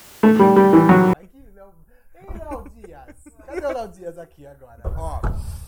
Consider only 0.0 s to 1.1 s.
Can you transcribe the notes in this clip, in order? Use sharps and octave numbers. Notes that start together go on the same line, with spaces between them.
A3
G3
G3
E3
F#3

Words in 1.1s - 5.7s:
Aí que Léo. Ei, Léo Dias. Cadê o Léo Dias aqui agora? Ó.